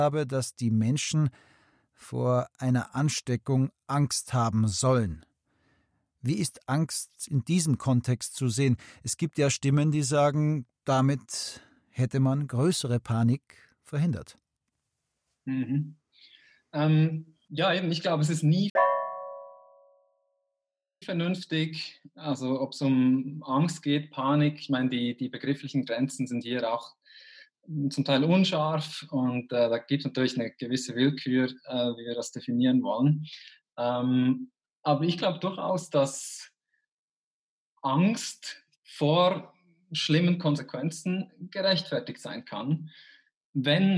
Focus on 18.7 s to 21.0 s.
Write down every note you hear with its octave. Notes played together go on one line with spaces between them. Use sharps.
C#5 D#5 E5 F#5 B5 C#6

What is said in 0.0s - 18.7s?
habe, dass die Menschen vor einer Ansteckung Angst haben sollen. Wie ist Angst in diesem Kontext zu sehen? Es gibt ja Stimmen, die sagen, damit hätte man größere Panik verhindert. Mhm. Ähm, ja, eben, ich glaube, es ist nie